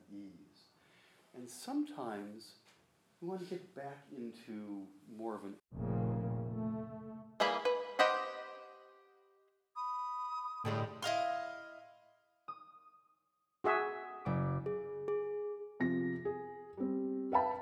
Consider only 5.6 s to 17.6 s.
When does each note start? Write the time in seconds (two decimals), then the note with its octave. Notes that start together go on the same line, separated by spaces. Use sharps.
5.74 F1 F2 A#2 C#3 A#3
6.43 A3
7.40 E3 G3 A#3 G#4 B5
7.65 B4
7.99 G4 C5 D#5 F#5 B5
9.76 B5 D#6
10.65 A2 D3 G3 G#3
11.02 E4 D#5 F5 C6
12.48 D#6
13.64 F#4 G#4 E5
14.25 F#1 D6
14.66 G#4
15.08 G#4
15.80 C3 F3 A#6
16.25 G#4
16.77 G3 C4
17.32 B4 E5 F5 G5 A5 B5